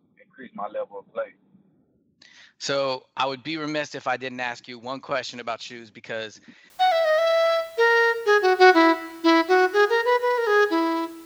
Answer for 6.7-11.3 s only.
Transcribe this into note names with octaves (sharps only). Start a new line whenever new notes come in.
F#5
E5
D#5
E5
A#4
G#4
F#4
F#4
E4
E4
F#4
G#4
A#4
B4
B4
A#4
G#4
E4